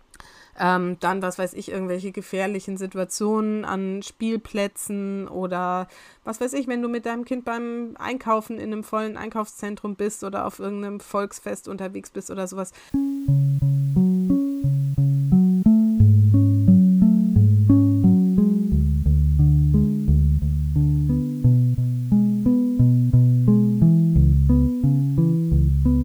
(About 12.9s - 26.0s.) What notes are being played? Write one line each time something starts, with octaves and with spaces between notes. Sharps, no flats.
C#4
C#3
C#3
F#3
C#4
C#3
C#3
F#3
A3
G#2
C#4
F#3
A3
G#2
C#4
F#3
G#3
D2
D2
D3
G#3
D2
D2
D3
B3
B2
B2
G#3
B3
B2
B2
G#3
E3
C#2
B3
C#3
E3
C#2
B3